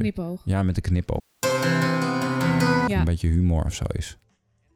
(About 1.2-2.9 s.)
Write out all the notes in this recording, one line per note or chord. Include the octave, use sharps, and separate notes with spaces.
C3 C5
E3
C3
B3
C3
E2
B3 B4